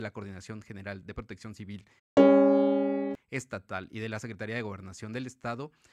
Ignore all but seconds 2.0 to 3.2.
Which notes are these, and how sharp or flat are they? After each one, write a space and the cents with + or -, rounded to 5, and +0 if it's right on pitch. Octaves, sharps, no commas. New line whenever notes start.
G#3 -45 C#4 +0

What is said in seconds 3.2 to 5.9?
Estatal y de la Secretaría de Gobernación del Estado,